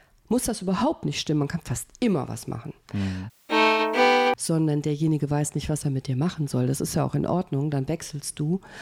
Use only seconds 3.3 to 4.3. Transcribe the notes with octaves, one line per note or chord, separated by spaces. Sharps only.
A3 D#4
B3 G4